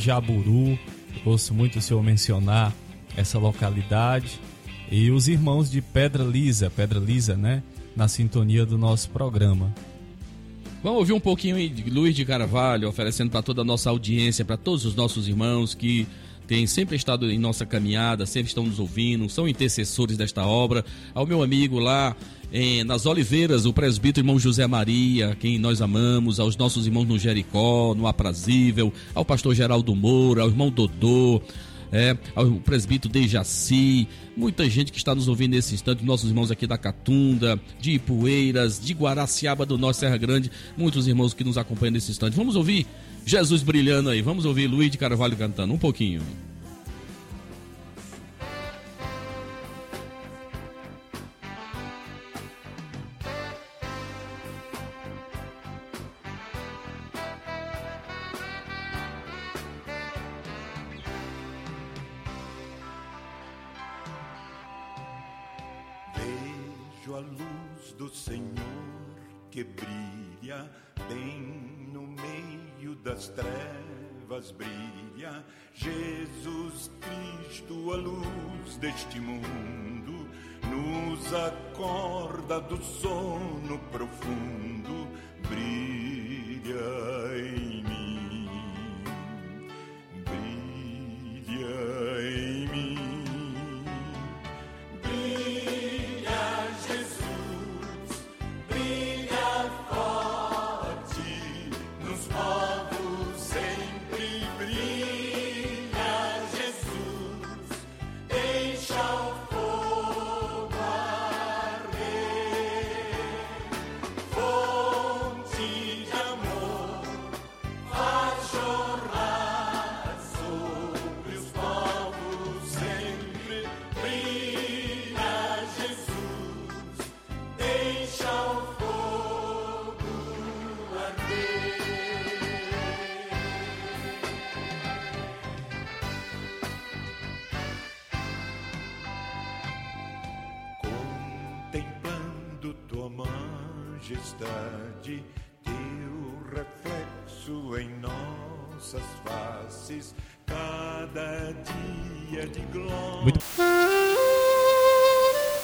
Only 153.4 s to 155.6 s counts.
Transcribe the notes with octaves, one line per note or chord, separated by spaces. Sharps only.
F4
G4
C5
D5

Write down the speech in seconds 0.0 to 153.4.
Jaburu. ouço muito o senhor mencionar essa localidade. E os irmãos de Pedra Lisa, Pedra Lisa, né? Na sintonia do nosso programa. Vamos ouvir um pouquinho de Luiz de Carvalho, oferecendo para toda a nossa audiência, para todos os nossos irmãos que têm sempre estado em nossa caminhada, sempre estão nos ouvindo, são intercessores desta obra. Ao meu amigo lá nas Oliveiras, o presbítero irmão José Maria, quem nós amamos, aos nossos irmãos no Jericó, no Aprazível, ao pastor Geraldo Moura, ao irmão Dodô, é, ao presbítero Dejaci, muita gente que está nos ouvindo nesse instante, nossos irmãos aqui da Catunda, de Ipueiras, de Guaraciaba do Norte, Serra Grande, muitos irmãos que nos acompanham nesse instante. Vamos ouvir Jesus brilhando aí, vamos ouvir Luiz de Carvalho cantando um pouquinho. Muito